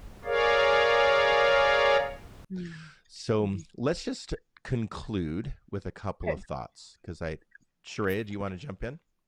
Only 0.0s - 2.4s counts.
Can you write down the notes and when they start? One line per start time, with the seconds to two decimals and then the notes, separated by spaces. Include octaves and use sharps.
0.25 G#4 A#4 C#5 D5 F5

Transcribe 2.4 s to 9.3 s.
Mm-hmm. So let's just conclude with a couple of thoughts because I, Sharaya, do you want to jump in?